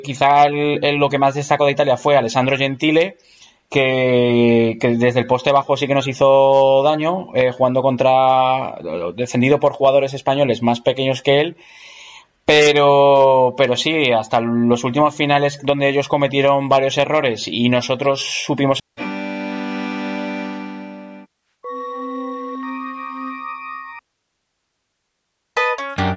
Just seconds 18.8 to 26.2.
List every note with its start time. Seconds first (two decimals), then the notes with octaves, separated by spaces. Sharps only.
18.97 G3 B3 D4
21.64 C4 B4 C#6 A#6
22.63 A#5 D6 D#6
25.57 B4 D#5 A5
25.78 C#4
25.98 F#2 D4 G4